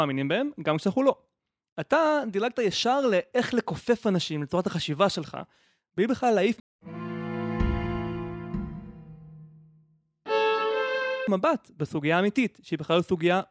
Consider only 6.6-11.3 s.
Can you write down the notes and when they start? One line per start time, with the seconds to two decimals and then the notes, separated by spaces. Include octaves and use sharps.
6.84 A2 E3 F4
7.60 D#4
8.54 D#3
10.27 A4 C#5
10.72 C5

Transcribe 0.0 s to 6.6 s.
מאמינים בהם גם כשאנחנו לא. אתה דילגת ישר לאיך לכופף אנשים לצורת החשיבה שלך, בלי בכלל להעיף